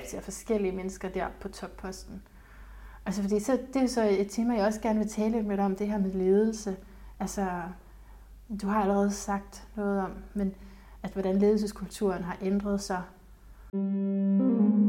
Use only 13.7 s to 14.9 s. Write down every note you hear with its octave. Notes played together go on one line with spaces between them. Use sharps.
G3
C4
A#3
G#3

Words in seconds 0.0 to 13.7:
ser forskellige mennesker der på topposten. Altså fordi så, det er så et tema, jeg også gerne vil tale lidt med dig om, det her med ledelse. Altså, du har allerede sagt noget om, men at hvordan ledelseskulturen har ændret sig,